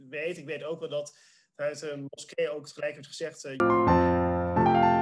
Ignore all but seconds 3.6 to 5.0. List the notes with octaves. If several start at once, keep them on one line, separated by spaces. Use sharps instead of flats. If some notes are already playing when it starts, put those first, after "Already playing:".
Already playing: A2 F3 C4 F4 D6 F6
C6
F2 F3 C4 F4 A5
C3 F3 A3 A5
G5
F5
A5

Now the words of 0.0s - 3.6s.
weet. Ik weet ook wel dat vanuit de moskee ook gelijk heeft gezegd... Uh,